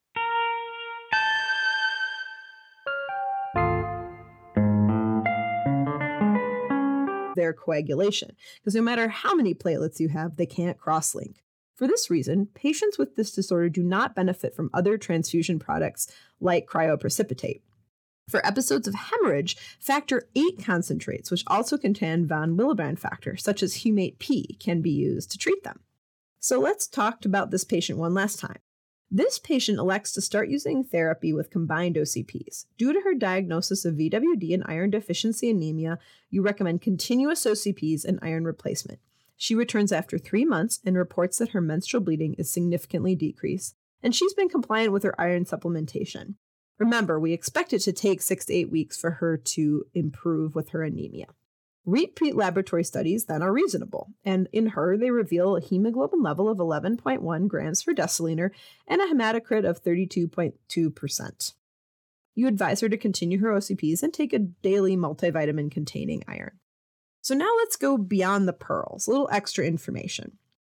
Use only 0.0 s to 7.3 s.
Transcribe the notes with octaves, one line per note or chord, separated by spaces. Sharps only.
A#4
A5 G6
C#5 F6
G5
G#1 D2 F4 A4 D#6 C7
G#2
A2
F5
C#3
D3
D4
G#3
B4
C#4
G4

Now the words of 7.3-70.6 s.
their coagulation, because no matter how many platelets you have, they can't cross link. For this reason, patients with this disorder do not benefit from other transfusion products like cryoprecipitate. For episodes of hemorrhage, factor VIII concentrates, which also contain von Willebrand factor, such as Humate P, can be used to treat them. So let's talk about this patient one last time. This patient elects to start using therapy with combined OCPs. Due to her diagnosis of VWD and iron deficiency anemia, you recommend continuous OCPs and iron replacement. She returns after three months and reports that her menstrual bleeding is significantly decreased, and she's been compliant with her iron supplementation. Remember, we expect it to take six to eight weeks for her to improve with her anemia. Repeat laboratory studies then are reasonable, and in her, they reveal a hemoglobin level of 11.1 grams per deciliter and a hematocrit of 32.2%. You advise her to continue her OCPs and take a daily multivitamin containing iron. So now let's go beyond the pearls, a little extra information.